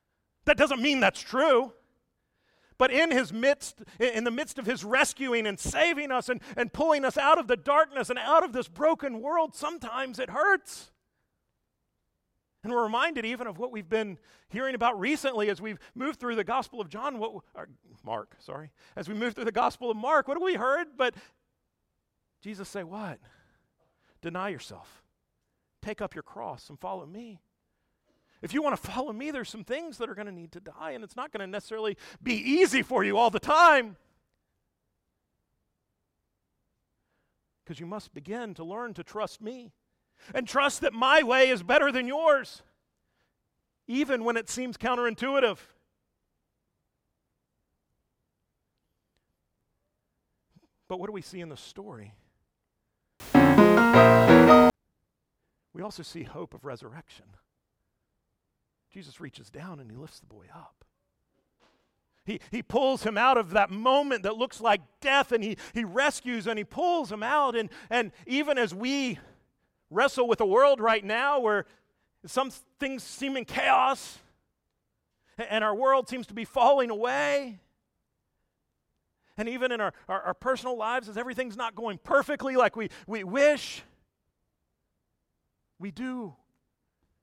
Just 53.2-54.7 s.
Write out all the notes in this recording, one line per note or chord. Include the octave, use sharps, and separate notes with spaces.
F2 D3 C#4
F3 G#3
A#3 F6
A#1 A#4 C5 E5 D#6
E2 E3 A#4 C#5
E2 A#4 D#5 F#5 D#6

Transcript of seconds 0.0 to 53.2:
That doesn't mean that's true. But in his midst, in the midst of his rescuing and saving us and, and pulling us out of the darkness and out of this broken world, sometimes it hurts. And we're reminded even of what we've been hearing about recently as we've moved through the Gospel of John, what, Mark, sorry. As we move through the Gospel of Mark, what have we heard? But Jesus say, What? Deny yourself. Take up your cross and follow me. If you want to follow me, there's some things that are going to need to die, and it's not going to necessarily be easy for you all the time. Because you must begin to learn to trust me and trust that my way is better than yours, even when it seems counterintuitive. But what do we see in the story?